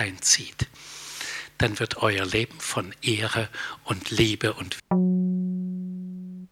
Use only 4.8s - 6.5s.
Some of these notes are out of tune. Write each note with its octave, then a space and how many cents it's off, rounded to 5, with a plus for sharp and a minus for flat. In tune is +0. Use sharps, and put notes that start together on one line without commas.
F#3 -20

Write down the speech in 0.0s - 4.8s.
einzieht, dann wird euer Leben von Ehre und Liebe und